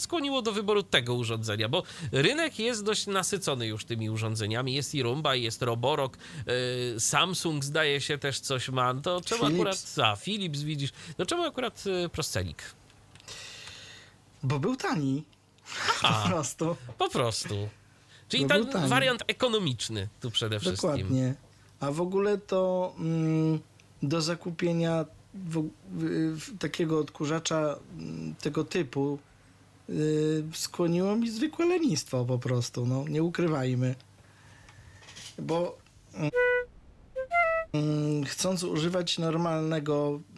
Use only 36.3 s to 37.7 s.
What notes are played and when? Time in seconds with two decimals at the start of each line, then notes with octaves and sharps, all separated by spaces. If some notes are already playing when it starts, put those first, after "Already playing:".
36.33 B4
37.16 C5
37.32 F5
37.43 E5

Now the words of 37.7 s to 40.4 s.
chcąc używać normalnego,